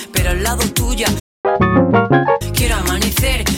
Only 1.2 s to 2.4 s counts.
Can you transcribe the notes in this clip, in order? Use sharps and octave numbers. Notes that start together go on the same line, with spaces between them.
G4 B4 D#5 F5 G#5
D#2 A2 F#3 C#6 D#6 A6
G2 F3 C4 C#4
A2 G3 A#4 F5 C#6 F6
C#3 C4 F4 G5 G#6
A#4 C#5 G#5 A5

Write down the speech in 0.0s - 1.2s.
Pero al lado tuya